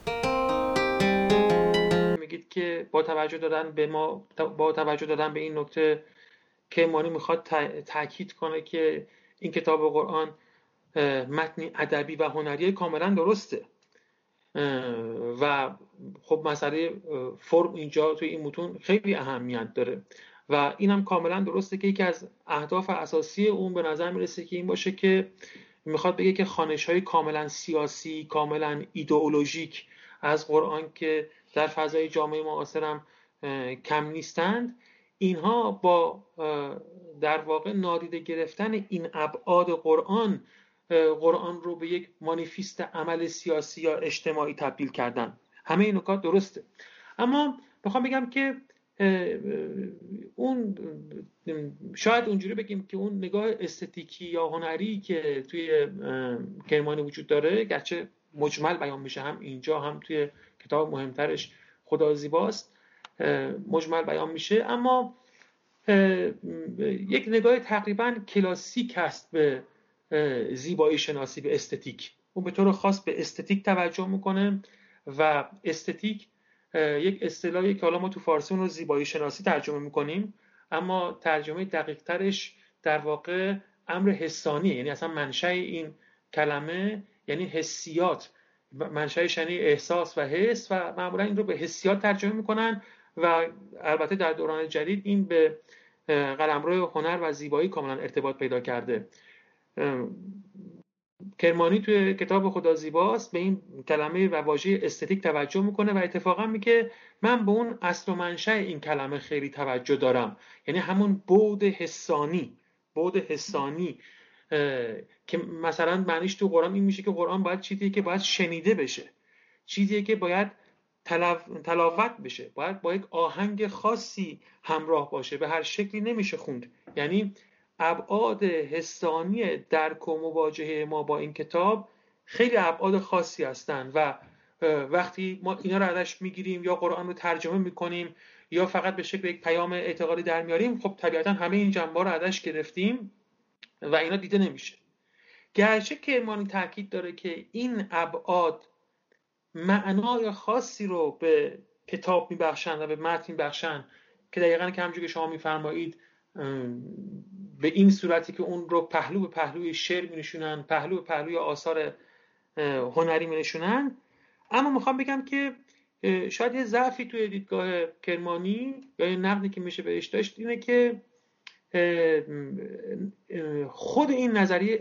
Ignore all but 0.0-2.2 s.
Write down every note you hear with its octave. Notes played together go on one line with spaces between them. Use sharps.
A#3
C4
D#4
G4
G3
G#3
F3
B5
F3